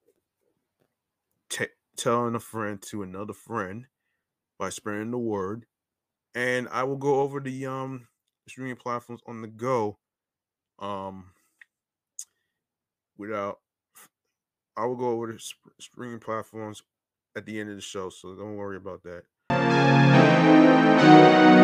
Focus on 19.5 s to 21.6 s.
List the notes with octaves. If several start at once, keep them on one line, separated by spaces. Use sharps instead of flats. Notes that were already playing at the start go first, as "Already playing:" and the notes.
Already playing: C#3 F3 A#3 A5
G#5
E3 A3 C4 D#4 G5
D#3 F#3 B3 D#4 F#5